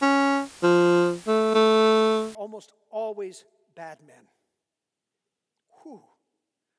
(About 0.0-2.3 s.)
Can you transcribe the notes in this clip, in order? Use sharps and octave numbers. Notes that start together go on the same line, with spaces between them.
C#4
F3
A3
A3